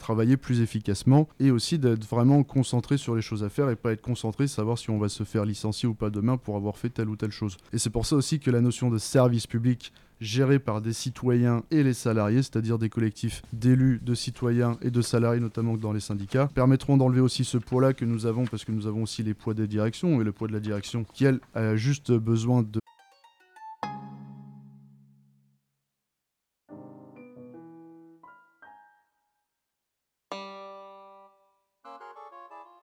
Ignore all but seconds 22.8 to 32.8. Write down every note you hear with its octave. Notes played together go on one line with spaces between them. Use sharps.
A#5
G5
C#5
A#5
F#4
A5
C#3 G3 G#3 G#4
G#2 C3 D#3 D4
B3 D7
G#1 B2 B3
E3
B5 F6
G#5 A#5 G6
G3
A#3 C#4 C6 D6 E6 F#6
F#4 G#4 A#4 C#5 C6 F#6
G#4 A4 D5 C#6
F4 C#5
E4 G#4 D5 A5
F4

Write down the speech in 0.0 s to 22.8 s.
travailler plus efficacement et aussi d'être vraiment concentré sur les choses à faire et pas être concentré, savoir si on va se faire licencier ou pas demain pour avoir fait telle ou telle chose. Et c'est pour ça aussi que la notion de service public géré par des citoyens et les salariés, c'est-à-dire des collectifs d'élus, de citoyens et de salariés, notamment dans les syndicats, permettront d'enlever aussi ce poids-là que nous avons, parce que nous avons aussi les poids des directions et le poids de la direction, qui elle a juste besoin de